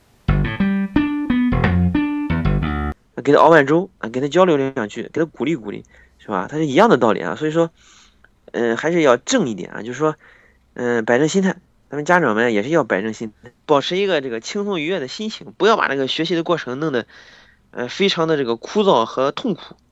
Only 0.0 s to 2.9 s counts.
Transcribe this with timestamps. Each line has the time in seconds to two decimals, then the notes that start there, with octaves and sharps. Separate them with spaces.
0.28 G1
0.44 A2
0.60 G3
0.96 D4
1.30 B3
1.52 E1
1.66 F2
1.95 D4
2.30 E2
2.45 G1
2.62 D2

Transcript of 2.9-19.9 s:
给他熬碗粥啊，给他交流两句，给他鼓励鼓励，是吧？他是一样的道理啊。所以说，嗯，还是要正一点啊，就是说，嗯，摆正心态。咱们家长们也是要摆正心态，保持一个这个轻松愉悦的心情，不要把那个学习的过程弄得，呃，非常的这个枯燥和痛苦，